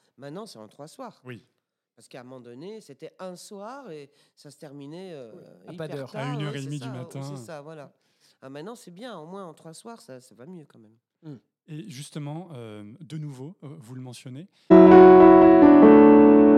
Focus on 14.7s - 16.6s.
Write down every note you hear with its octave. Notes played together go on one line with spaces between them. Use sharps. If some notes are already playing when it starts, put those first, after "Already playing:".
Already playing: F#3 E4
E4
F#4
E4
E4
D4
A3